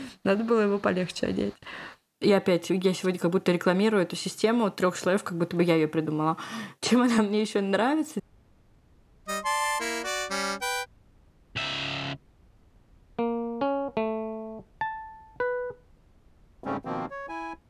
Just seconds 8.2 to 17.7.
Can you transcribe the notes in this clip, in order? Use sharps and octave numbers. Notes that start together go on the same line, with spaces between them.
G3 D#5
D5 A5 C6
A#3 E4
F#4 D5
G3 C#4
B4 G5
C#2 E5
A#3
C#4
A3
A5
B4
G#2 C#3 G3 A3 C4 C#4
B2 D#3 F3 A#3 C4
C#5
E4 G#5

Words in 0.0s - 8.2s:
Надо было его полегче одеть. И опять, я сегодня как будто рекламирую эту систему трех слоев, как будто бы я ее придумала. Чем она мне еще нравится?